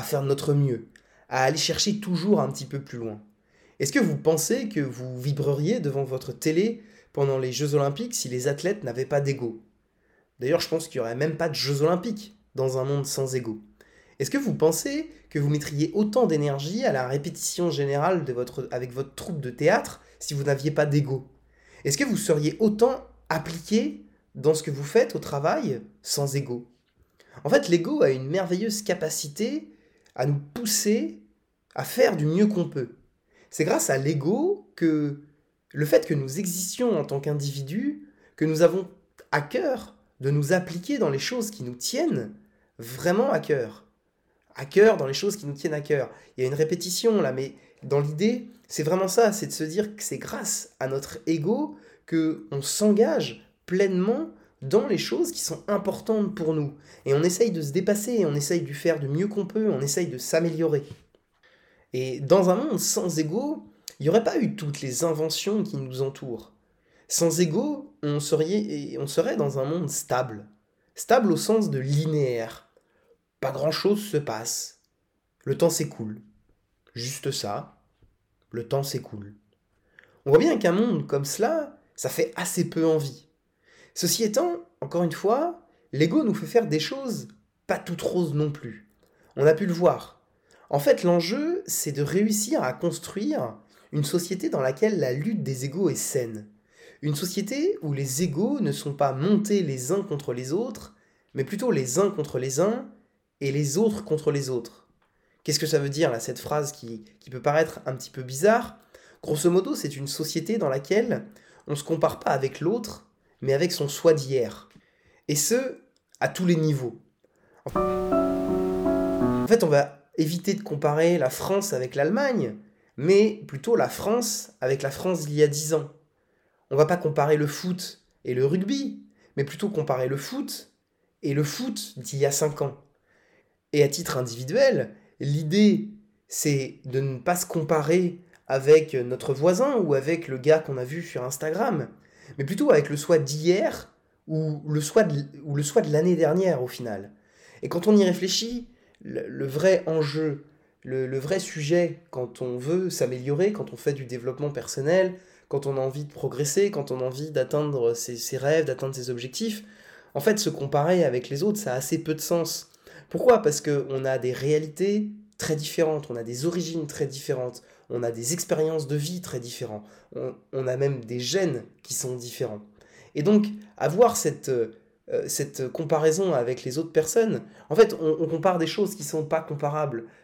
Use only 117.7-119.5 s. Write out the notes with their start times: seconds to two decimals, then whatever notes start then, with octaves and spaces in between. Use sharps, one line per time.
117.75 F#3 D5 D6
118.12 C#4 E4 E5 E6
118.48 F#3
118.85 C#4 E4
119.21 B2